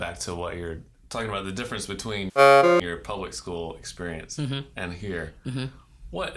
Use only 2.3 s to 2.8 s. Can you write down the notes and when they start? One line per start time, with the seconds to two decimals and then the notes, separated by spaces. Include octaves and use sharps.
2.37 C#3
2.63 F3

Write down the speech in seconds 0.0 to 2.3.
back to what you're talking about the difference between